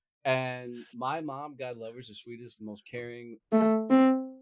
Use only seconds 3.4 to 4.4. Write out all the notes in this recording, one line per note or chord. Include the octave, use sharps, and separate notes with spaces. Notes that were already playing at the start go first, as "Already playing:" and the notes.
A3
C4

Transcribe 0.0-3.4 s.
And my mom, God love her, is the sweetest, the most caring.